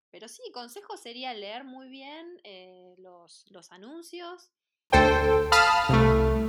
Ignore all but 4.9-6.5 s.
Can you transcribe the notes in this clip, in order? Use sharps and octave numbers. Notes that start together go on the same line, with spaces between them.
D2 A4 C5 G5
F5 A5 B5 D#6 F6
C2 A3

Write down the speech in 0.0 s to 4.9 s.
Pero sí, consejo sería leer muy bien eh, los, los anuncios,